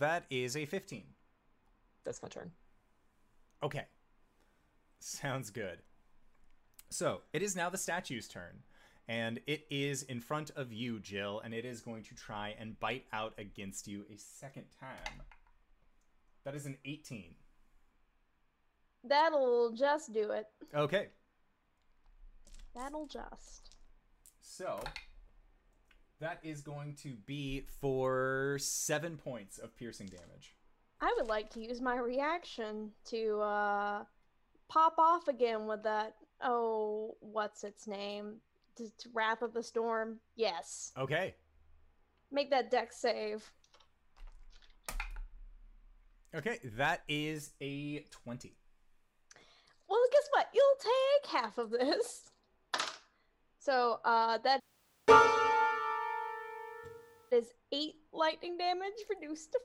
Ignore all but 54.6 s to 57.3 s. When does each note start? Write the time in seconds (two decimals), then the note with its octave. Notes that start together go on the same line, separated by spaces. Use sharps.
55.08 A4 A#4 A5 D6 E6 F6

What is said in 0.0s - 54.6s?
that is a 15. That's my turn. Okay. Sounds good. So it is now the statue's turn. And it is in front of you, Jill, and it is going to try and bite out against you a second time. That is an 18. That'll just do it. Okay. That'll just. So that is going to be for seven points of piercing damage. I would like to use my reaction to uh, pop off again with that. Oh, what's its name? Wrath of the Storm. Yes. Okay. Make that Dex save. Okay, that is a 20. Well, guess what? You'll take half of this. So uh, that